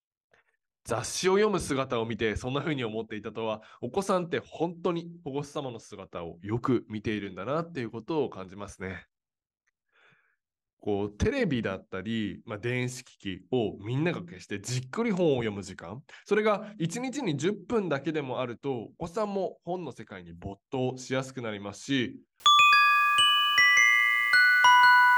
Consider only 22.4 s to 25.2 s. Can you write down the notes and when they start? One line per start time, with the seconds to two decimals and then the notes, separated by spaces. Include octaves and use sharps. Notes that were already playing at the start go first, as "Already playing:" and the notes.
22.46 D6
22.59 D#7
22.73 G#6
23.18 F#7
23.58 B6
23.77 C7
24.33 F#6
24.64 B5
24.83 F#6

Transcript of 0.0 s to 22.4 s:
雑誌を読む姿を見てそんな風に思っていたとは、お子さんって本当に保護者様の姿をよく見ているんだなっていうことを感じますね。こうテレビだったり、まあ、電子機器をみんなが消してじっくり本を読む時間それが1日に10分だけでもあるとお子さんも本の世界に没頭しやすくなりますし